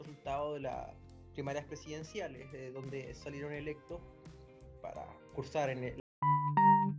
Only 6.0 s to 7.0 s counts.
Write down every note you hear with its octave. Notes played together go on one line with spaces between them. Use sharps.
D3 B5
G3 A#5